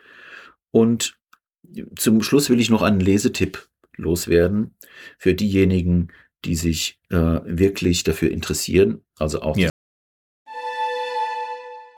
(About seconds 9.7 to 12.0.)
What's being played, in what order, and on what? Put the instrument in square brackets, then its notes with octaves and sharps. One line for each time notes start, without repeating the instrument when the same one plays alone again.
[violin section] B4 A5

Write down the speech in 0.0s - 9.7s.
Und zum Schluss will ich noch einen Lesetipp loswerden für diejenigen, die sich äh, wirklich dafür interessieren, also auch die ja.